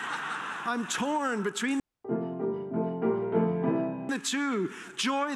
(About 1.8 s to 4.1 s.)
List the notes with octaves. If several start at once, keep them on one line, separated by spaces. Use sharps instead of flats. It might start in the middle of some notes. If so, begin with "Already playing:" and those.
G4
C3 F3 A#3 F4 A4
G2 D3 G3 A#3 G4 A#4
C3 F3 A3
A#2 G3 A#3 G4 A#4
A#4
F2 D3 A3 F4 A4
C3 E3 G3 E4 G4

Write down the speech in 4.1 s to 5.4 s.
the two joy